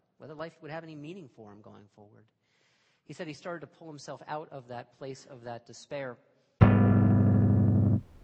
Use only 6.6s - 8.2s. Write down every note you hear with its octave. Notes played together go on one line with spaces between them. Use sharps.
F1 G#2 G3 B3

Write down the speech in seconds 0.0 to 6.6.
whether life would have any meaning for him going forward. He said he started to pull himself out of that place of that despair